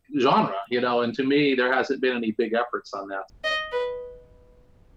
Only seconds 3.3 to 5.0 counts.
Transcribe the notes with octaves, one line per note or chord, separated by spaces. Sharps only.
D#5
B4